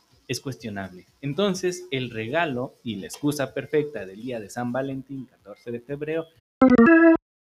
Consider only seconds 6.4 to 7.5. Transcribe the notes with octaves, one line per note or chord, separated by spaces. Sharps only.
C4
B3
A#3
E4